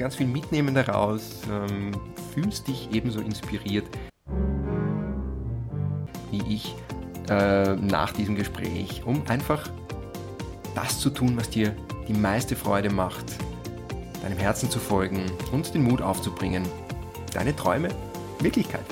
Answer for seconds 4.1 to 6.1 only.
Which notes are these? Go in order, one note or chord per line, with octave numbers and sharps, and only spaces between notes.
C#2 F#3 G3
A2 D#3 F#3 G#3
C2 G2
A#2
G2 D3